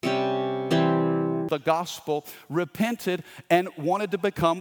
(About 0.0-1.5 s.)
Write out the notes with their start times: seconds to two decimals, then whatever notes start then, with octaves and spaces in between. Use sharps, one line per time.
0.03 C3 G3 C#4 G4
0.71 E3 G3 C4 G4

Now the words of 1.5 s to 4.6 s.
the gospel, repented, and wanted to become